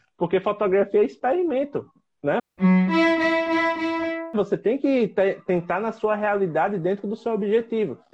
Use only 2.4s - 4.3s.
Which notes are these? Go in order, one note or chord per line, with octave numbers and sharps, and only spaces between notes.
F#3
E4
E4
E4
E4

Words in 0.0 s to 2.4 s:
Porque fotografia é experimento. Né?